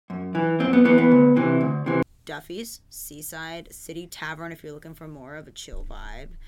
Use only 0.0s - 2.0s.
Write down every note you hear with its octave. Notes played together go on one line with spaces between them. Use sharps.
F#2
E3
F#2 C4
B3
E3 B3
B3
D2
C3 E3
D2
C3 E3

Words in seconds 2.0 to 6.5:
Duffy's, Seaside, City Tavern if you're looking for more of a chill vibe.